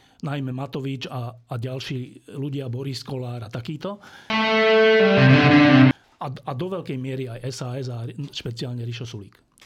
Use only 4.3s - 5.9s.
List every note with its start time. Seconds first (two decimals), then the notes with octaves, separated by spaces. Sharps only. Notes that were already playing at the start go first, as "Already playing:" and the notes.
Already playing: A3
5.00 G3
5.17 C3
5.29 C3
5.34 D3
5.51 D3
5.68 C3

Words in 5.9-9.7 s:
a, a do veľkej miery aj SAS a špeciálne Rišo Sulík.